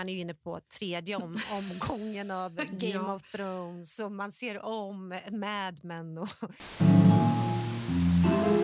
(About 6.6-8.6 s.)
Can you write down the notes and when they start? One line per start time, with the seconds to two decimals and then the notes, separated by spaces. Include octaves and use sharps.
6.80 A2 D#3 F3 F#3 A3 C#4
7.10 A#2 G#5
7.88 F2
8.24 G#3 E4 F4 G4 A5
8.42 G#4 A4 F5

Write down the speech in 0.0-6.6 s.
Man är ju inne på tredje om, omgången av Game Ja. of Thrones och man ser om Mad Men. Och,